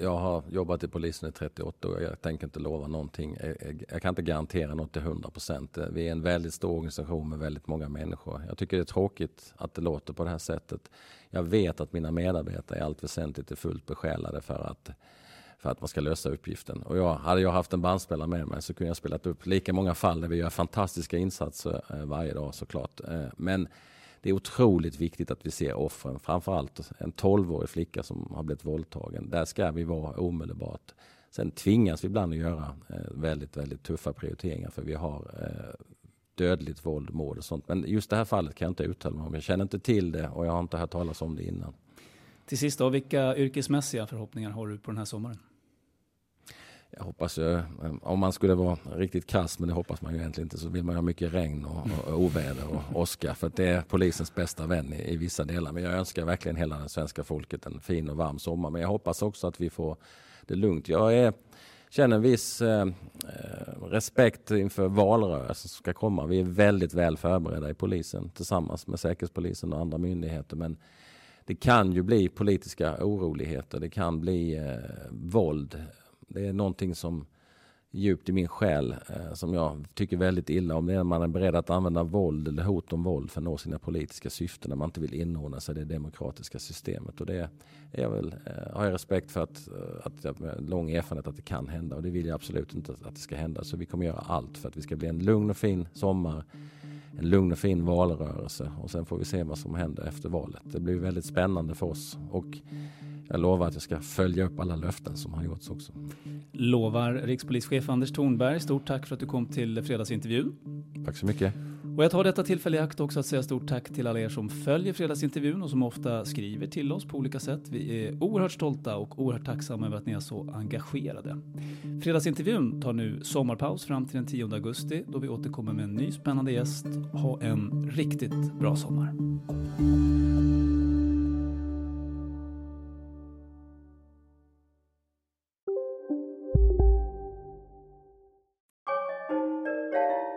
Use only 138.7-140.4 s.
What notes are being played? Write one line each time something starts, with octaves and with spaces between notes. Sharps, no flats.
C#5 G#5 C#6 D6
D#5
D#4 F#4 C5 A5
A#4 D5
G4 C#5 D5 E5 F5 A5
E4 E5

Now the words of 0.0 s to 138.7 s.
Jag har jobbat i polisen i 38 år. Jag tänker inte lova någonting. Jag, jag kan inte garantera något till 100 procent. Vi är en väldigt stor organisation med väldigt många människor. Jag tycker det är tråkigt att det låter på det här sättet. Jag vet att mina medarbetare i allt väsentligt är fullt besjälade för att för att man ska lösa uppgiften. Och jag, hade jag haft en bandspelare med mig så kunde jag spelat upp lika många fall där vi gör fantastiska insatser eh, varje dag såklart. Eh, men det är otroligt viktigt att vi ser offren, framförallt en 12-årig flicka som har blivit våldtagen. Där ska vi vara omedelbart. Sen tvingas vi ibland att göra eh, väldigt, väldigt tuffa prioriteringar för vi har dödligt våld, mord och sånt. Men just det här fallet kan jag inte uttala mig om. Jag känner inte till det och jag har inte hört talas om det innan. Till sist då, vilka yrkesmässiga förhoppningar har du på den här sommaren? Jag hoppas ju, om man skulle vara riktigt kass, men det hoppas man ju egentligen inte, så vill man ha mycket regn och, och oväder och åska. För att det är polisens bästa vän i, i, vissa delar. Men jag önskar verkligen hela det svenska folket en fin och varm sommar. Men jag hoppas också att vi får det lugnt. Jag är, känner en viss eh respekt inför valrörelsen som ska komma. Vi är väldigt väl förberedda i polisen tillsammans med Säkerhetspolisen och andra myndigheter. Men det kan ju bli politiska oroligheter. Det kan bli eh, våld det är någonting som djupt i min själ eh, som jag tycker väldigt illa om. Det är när man är beredd att använda våld eller hot om våld för att nå sina politiska syften. När man inte vill inordna sig i det demokratiska systemet. Och det är jag väl, eh, har jag respekt för att, eh, att jag har lång erfarenhet att det kan hända. Och det vill jag absolut inte att det ska hända. Så vi kommer göra allt för att vi ska bli en lugn och fin sommar. En lugn och fin valrörelse. Och sen får vi se vad som händer efter valet. Det blir väldigt spännande för oss. Och jag lovar att jag ska följa upp alla löften som har gjorts också. Lovar rikspolischef Anders Thornberg. Stort tack för att du kom till fredagsintervjun. Tack så mycket. Och jag tar detta tillfälle i akt också att säga stort tack till alla er som följer fredagsintervjun och som ofta skriver till oss på olika sätt. Vi är oerhört stolta och oerhört tacksamma över att ni är så engagerade. Fredagsintervjun tar nu sommarpaus fram till den 10 augusti då vi återkommer med en ny spännande gäst. Ha en riktigt bra sommar.